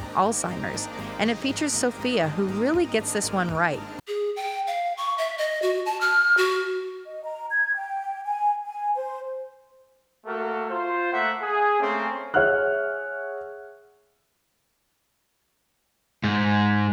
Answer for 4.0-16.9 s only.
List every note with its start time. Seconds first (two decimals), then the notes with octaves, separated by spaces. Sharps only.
4.08 G#4
4.36 G5
4.67 F5
4.97 C#6
5.18 E5
5.38 D#5
5.62 F#4
5.86 A5
6.01 F6
6.37 F#4
7.07 D#5
7.24 A#5
7.51 G#6
7.74 G5
8.26 G#5
8.65 G#5
8.95 C5
10.26 A3 A#3 F#4 A4 A#4
10.70 F4 C5
11.12 A3 A#3 E5 F#5
11.42 G#4
11.80 A3 A#3 C4 C#4
12.34 G#4 C#5 E5 F#5 F6 F#6
16.24 G#2